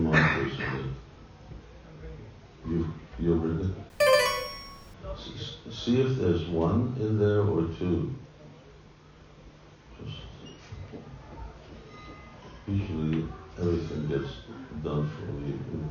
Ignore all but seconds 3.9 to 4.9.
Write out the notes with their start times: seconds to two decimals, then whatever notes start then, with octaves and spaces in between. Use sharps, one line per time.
4.00 D5
4.07 C5
4.13 D5
4.19 B4
4.26 C#6